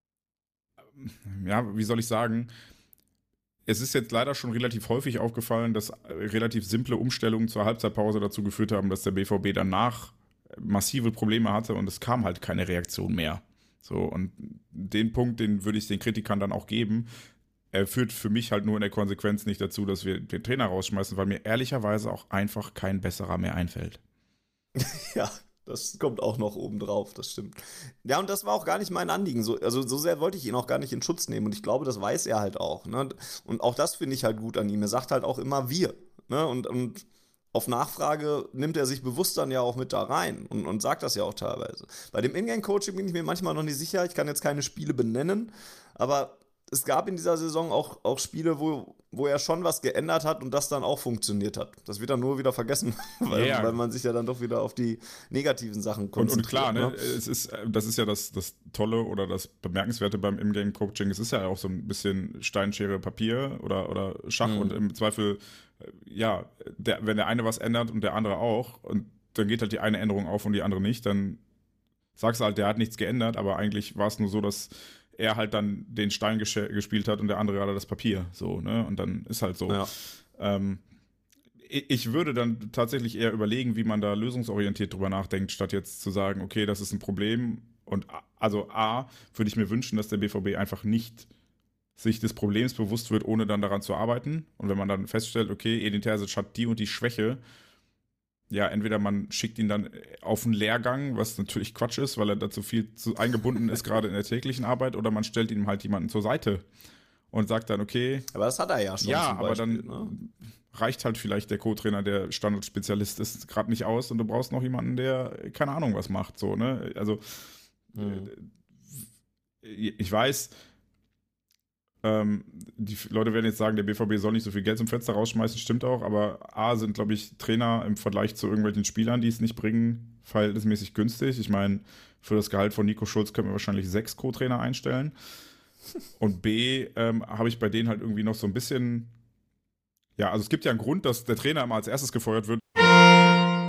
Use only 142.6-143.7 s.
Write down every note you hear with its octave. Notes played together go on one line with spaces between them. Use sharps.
F3 A#4